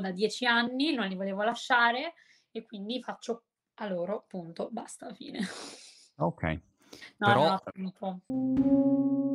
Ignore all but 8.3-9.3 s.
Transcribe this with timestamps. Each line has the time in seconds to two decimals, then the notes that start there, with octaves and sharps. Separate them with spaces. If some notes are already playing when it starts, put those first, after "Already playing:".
Already playing: C4
8.57 C#4